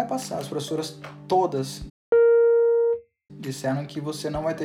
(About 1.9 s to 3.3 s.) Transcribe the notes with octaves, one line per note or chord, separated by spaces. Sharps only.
A#4